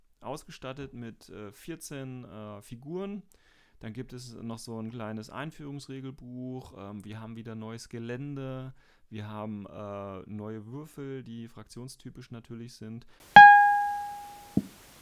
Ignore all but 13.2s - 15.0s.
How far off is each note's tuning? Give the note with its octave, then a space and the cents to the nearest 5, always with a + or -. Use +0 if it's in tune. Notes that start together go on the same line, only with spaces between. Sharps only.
G#5 -25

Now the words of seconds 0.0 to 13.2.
ausgestattet mit äh, 14 äh, Figuren. Dann gibt es noch so ein kleines Einführungsregelbuch. Ähm, wir haben wieder neues Gelände. Wir haben äh, neue Würfel, die fraktionstypisch natürlich sind.